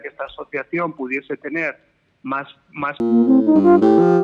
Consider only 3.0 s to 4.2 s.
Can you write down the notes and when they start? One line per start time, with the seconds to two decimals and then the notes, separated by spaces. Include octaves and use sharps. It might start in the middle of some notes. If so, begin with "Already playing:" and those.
Already playing: A#2
3.09 A#3
3.26 A2 C4
3.45 D#4
3.55 G2
3.63 F4
3.81 A2 G4
3.99 F3